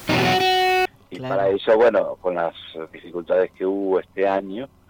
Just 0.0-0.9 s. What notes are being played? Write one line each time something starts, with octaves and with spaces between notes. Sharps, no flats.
E2 B2 F#3 D#4
G4
F#4
F#4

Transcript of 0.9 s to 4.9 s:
Y para eso, bueno, con las dificultades que hubo este año,